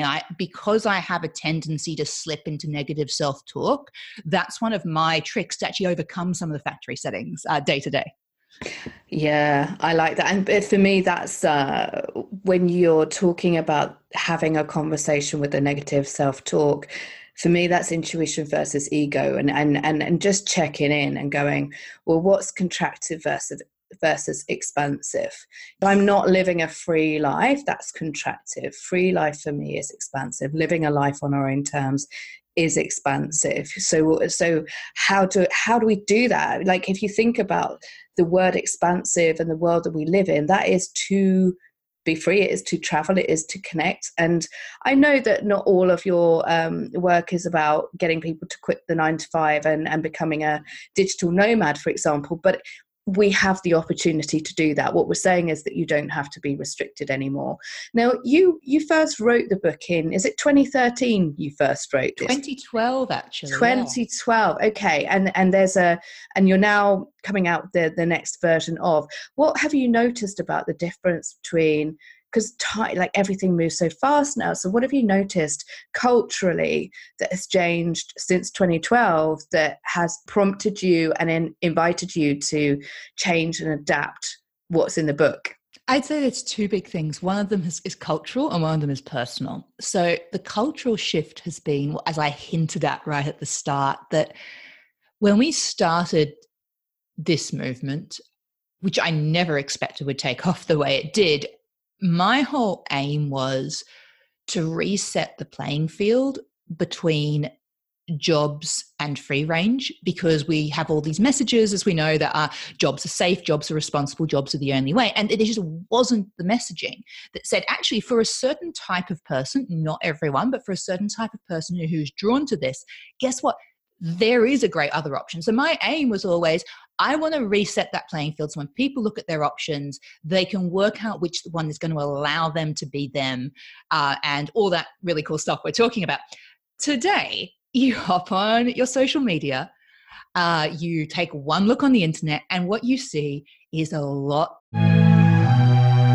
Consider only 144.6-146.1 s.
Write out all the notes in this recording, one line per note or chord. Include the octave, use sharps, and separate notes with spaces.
A2 E3 G#5
B2 G5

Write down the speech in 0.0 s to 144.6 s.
I, because I have a tendency to slip into negative self talk, that's one of my tricks to actually overcome some of the factory settings uh, day to day. Yeah, I like that. And for me, that's uh, when you're talking about having a conversation with the negative self talk. For me, that's intuition versus ego, and, and and and just checking in and going, well, what's contractive versus versus expansive. If I'm not living a free life, that's contractive. Free life for me is expansive. Living a life on our own terms is expansive. So so how do how do we do that? Like if you think about the word expansive and the world that we live in, that is to be free, it is to travel, it is to connect. And I know that not all of your um, work is about getting people to quit the nine to five and, and becoming a digital nomad, for example, but we have the opportunity to do that. What we're saying is that you don't have to be restricted anymore. Now, you you first wrote the book in is it 2013? You first wrote this? 2012, actually. 2012. Yeah. Okay, and and there's a and you're now coming out the the next version of. What have you noticed about the difference between because like everything moves so fast now. So, what have you noticed culturally that has changed since 2012 that has prompted you and in, invited you to change and adapt what's in the book? I'd say there's two big things. One of them is, is, cultural and one of them is personal. So the cultural shift has been, as I hinted at right at the start, that when we started this movement, which I never expected would take off the way it did, my whole aim was to reset the playing field between jobs and free range because we have all these messages as we know that uh, jobs are safe jobs are responsible jobs are the only way. And it just wasn't the messaging that said actually for a certain type of person not everyone but for a certain type of person who's drawn to this guess what? There is a great other option. So my aim was always I want to reset that playing field so when people look at their options, they can work out which one is going to allow them to be them uh, and all that really cool stuff we're talking about. Today, you hop on your social media, uh, you take one look on the internet, and what you see is a lot